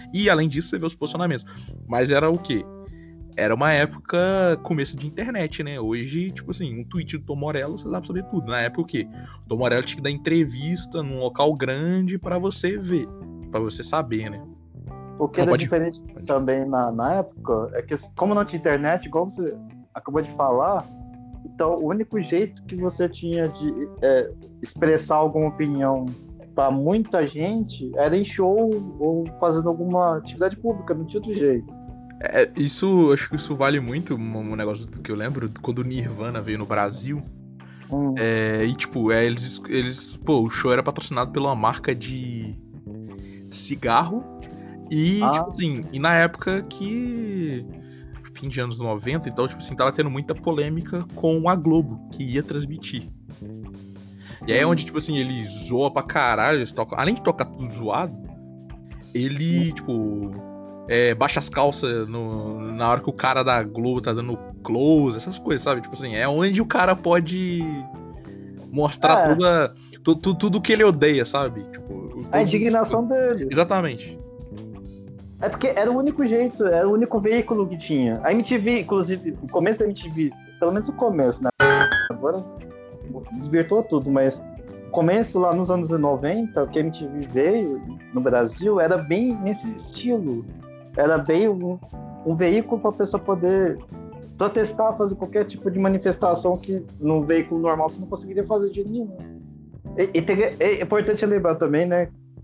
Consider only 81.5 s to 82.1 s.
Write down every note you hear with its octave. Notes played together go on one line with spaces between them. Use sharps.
C#3 F#3 A3 C#4 F#6
G6
G6
G#6